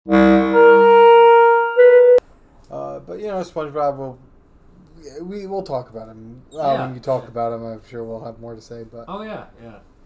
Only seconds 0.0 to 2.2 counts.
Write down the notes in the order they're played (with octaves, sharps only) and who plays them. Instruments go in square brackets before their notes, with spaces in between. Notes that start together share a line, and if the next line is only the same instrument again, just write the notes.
[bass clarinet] C2
A#4
[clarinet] B4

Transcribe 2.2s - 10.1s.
Uh, but you know, SpongeBob will we we'll talk about him. Uh, Yeah. When you talk about him, I'm sure we'll have more to say. But Oh yeah, yeah.